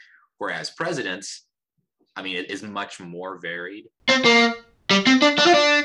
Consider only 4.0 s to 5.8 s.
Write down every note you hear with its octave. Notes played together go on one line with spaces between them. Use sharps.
C4
A#3
G3
C4
D4
D4
F4
D4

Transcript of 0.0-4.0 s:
Whereas presidents, I mean, it is much more varied.